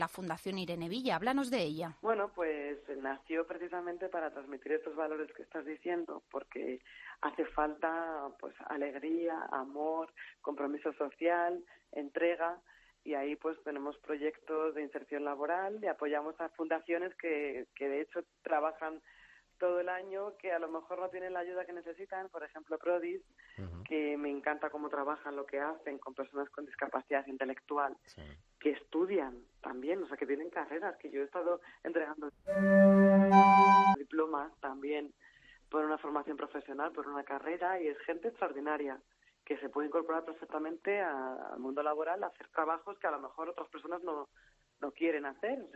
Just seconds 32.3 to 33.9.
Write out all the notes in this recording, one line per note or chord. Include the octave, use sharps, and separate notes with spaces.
G3 D5
G5 B5